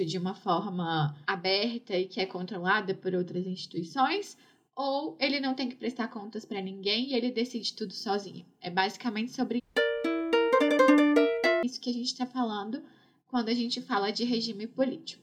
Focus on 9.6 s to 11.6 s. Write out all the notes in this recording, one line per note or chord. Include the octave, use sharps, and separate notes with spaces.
A#4 D5
E4
A#4
C5
D4 D5
D5
C5
D4
D5
A#4 E5
F4 E5